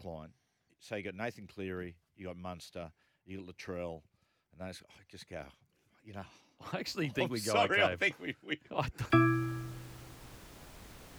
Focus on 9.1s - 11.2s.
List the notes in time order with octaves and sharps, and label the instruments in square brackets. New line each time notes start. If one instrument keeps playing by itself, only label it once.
[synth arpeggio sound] B2 E4 D6 E6 G#6 D7